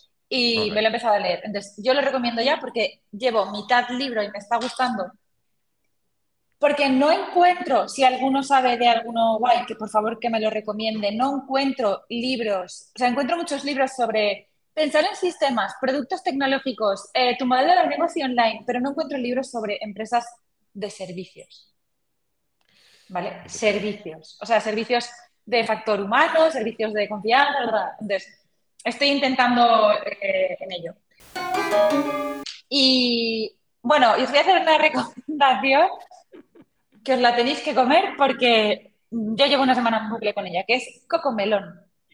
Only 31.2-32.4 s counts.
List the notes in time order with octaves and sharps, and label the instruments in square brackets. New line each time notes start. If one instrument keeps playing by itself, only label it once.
[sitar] F4 [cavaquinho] F#5
[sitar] E4 G4 G#4 [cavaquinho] D6
[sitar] A#3 [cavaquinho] D5 D#5 G#5
[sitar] C#4 D4 [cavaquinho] D5
[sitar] G#4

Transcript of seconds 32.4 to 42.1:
Y bueno, os voy a hacer una recomendación que os la tenéis que comer porque yo llevo una semana bucle con ella, que es Coco Melón.